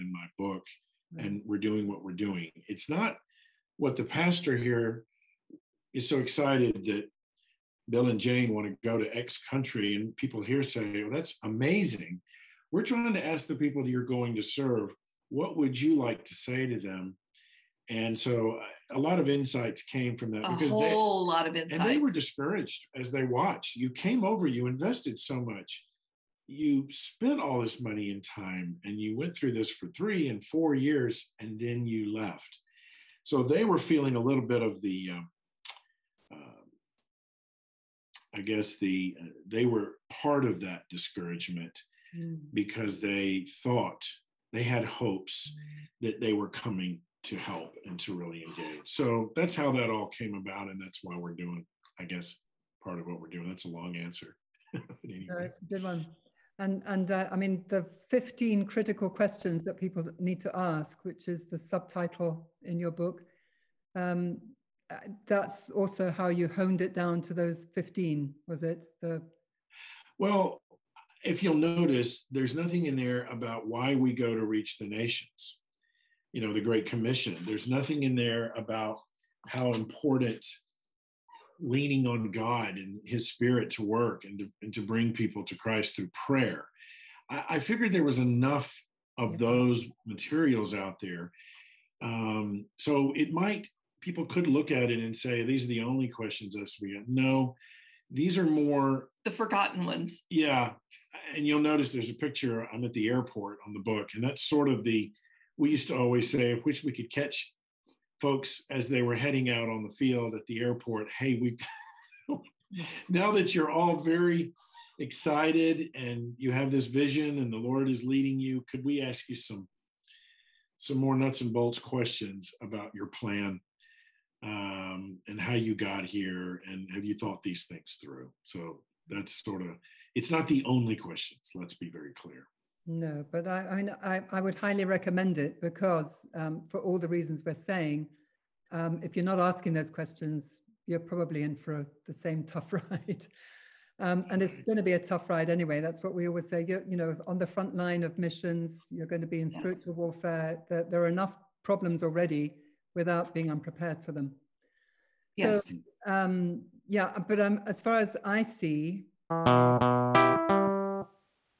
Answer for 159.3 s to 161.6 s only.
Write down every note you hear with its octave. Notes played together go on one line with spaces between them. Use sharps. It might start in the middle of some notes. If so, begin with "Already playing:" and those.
Already playing: E3
B2
B2
E4 G4
G3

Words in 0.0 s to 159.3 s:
in my book and we're doing what we're doing. It's not what the pastor here is so excited that bill and jane want to go to x country and people here say oh that's amazing. We're trying to ask the people that you're going to serve what would you like to say to them? And so uh, a lot of insights came from that a because whole they, lot of insights and they were discouraged as they watched. You came over you invested so much you spent all this money and time and you went through this for three and four years and then you left. So they were feeling a little bit of the, um, uh, I guess the uh, they were part of that discouragement mm. because they thought they had hopes mm. that they were coming to help and to really engage. So that's how that all came about, and that's why we're doing, I guess, part of what we're doing. That's a long answer. anyway. no, a good one. And, and uh, I mean, the 15 critical questions that people need to ask, which is the subtitle in your book, um, uh, that's also how you honed it down to those 15, was it? The Well, if you'll notice, there's nothing in there about why we go to reach the nations, you know, the Great Commission. There's nothing in there about how important leaning on God and His Spirit to work and to, and to bring people to Christ through prayer. I, I figured there was enough of those materials out there. Um, so it might, people could look at it and say, these are the only questions us we have. No, these are more the forgotten ones. Yeah. And you'll notice there's a picture, I'm at the airport on the book, and that's sort of the, we used to always say, I wish we could catch folks as they were heading out on the field at the airport hey we now that you're all very excited and you have this vision and the lord is leading you could we ask you some some more nuts and bolts questions about your plan um, and how you got here? And have you thought these things through? So that's sort of it's not the only questions let's be very clear no, but I, I, I would highly recommend it because, um, for all the reasons we're saying, um, if you're not asking those questions, you're probably in for a, the same tough ride. Um, and it's going to be a tough ride anyway. That's what we always say. You're, you know, on the front line of missions, you're going to be in spiritual warfare. There, there, are enough problems already without being unprepared for them. Yes. So, um, yeah, but um, as far as I see,